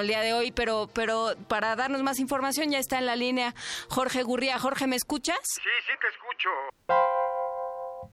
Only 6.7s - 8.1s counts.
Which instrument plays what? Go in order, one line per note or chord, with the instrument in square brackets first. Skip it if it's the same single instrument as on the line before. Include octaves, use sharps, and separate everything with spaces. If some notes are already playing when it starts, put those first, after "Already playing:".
[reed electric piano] C5 F5 G5 B5 C6